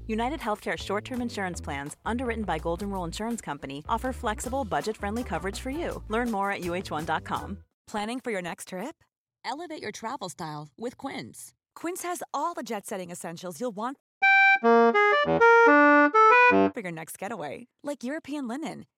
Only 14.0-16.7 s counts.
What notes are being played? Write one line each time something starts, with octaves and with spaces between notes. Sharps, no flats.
G5
A#3
G#4
D5
E2
A#4
D4
A4
B4
G2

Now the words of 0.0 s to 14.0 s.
United Healthcare short term insurance plans, underwritten by Golden Rule Insurance Company, offer flexible, budget friendly coverage for you. Learn more at uh1.com. Planning for your next trip? Elevate your travel style with Quince. Quince has all the jet setting essentials you'll want